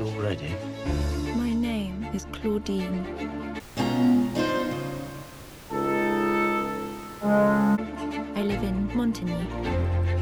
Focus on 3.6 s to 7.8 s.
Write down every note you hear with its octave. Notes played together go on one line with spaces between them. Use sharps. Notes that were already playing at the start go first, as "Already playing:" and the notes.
B2 G#3 C#4 F4 G#5 A#5
D4 D#4 F4 C5
C#3
C#2 D#4 A4
C#3 F3 G#3 A4